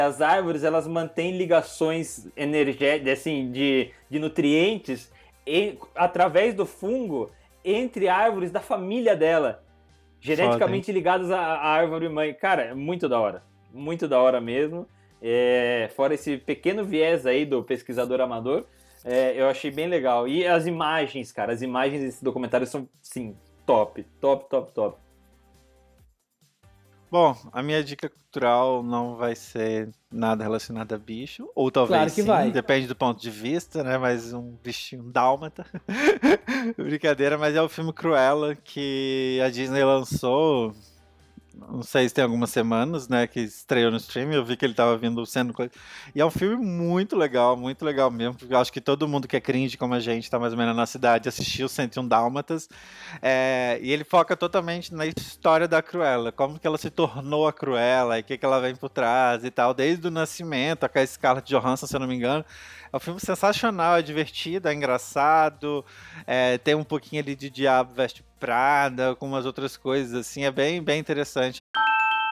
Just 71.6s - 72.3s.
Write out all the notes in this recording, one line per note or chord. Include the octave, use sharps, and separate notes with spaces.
A5 E6 G6 G7
E7
E7
G7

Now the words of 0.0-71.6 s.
as árvores, elas mantêm ligações energéticas, assim, de, de nutrientes através do fungo entre árvores da família dela. Geneticamente ligadas à, à árvore mãe. Cara, é muito da hora. Muito da hora mesmo. É, fora esse pequeno viés aí do pesquisador amador, é, eu achei bem legal. E as imagens, cara, as imagens desse documentário são, sim, top, top, top, top. Bom, a minha dica cultural não vai ser nada relacionado a bicho, ou talvez Claro que sim, vai. depende do ponto de vista, né? Mas um bichinho dálmata. Brincadeira, mas é o filme Cruella que a Disney lançou. Não sei se tem algumas semanas, né? Que estreou no stream. Eu vi que ele tava vindo sendo. E é um filme muito legal, muito legal mesmo. Porque eu acho que todo mundo que é cringe como a gente, tá mais ou menos na cidade, assistiu 101 Dálmatas. É, e ele foca totalmente na história da Cruella, como que ela se tornou a Cruella e o que, que ela vem por trás e tal, desde o nascimento, com a Scarlett Johansson, se eu não me engano. É um filme sensacional, é divertido, é engraçado, é, tem um pouquinho ali de Diabo Veste Prada, com umas outras coisas assim, é bem, bem interessante,